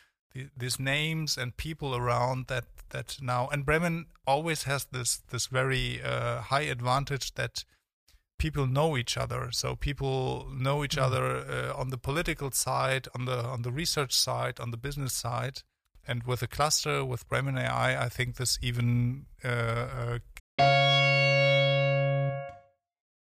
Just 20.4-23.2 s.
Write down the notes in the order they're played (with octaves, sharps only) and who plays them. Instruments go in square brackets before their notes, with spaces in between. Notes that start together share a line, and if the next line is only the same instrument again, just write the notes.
[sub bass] C#3 [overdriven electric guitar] C#5 [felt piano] F5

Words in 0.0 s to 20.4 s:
these names and people around that that now and Bremen always has this this very uh, high advantage that people know each other. So people know each mm. other uh, on the political side, on the on the research side, on the business side and with a cluster with Bremen AI, I think this even uh, uh,